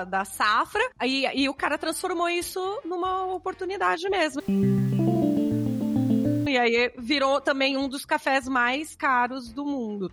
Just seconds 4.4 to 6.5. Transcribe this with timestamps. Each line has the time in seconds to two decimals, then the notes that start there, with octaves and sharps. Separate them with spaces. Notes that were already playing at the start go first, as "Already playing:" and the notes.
Already playing: G4
4.48 G3
4.63 C3
4.78 C3
4.93 G3
4.99 E4
5.07 A3 F4
5.15 E4
5.22 A3 D4
5.37 A3 D4
5.51 A#2 D4
5.66 A3 C4
5.81 A3 D4
5.96 A#2 C4
6.10 A3 C4
6.25 A#2 D4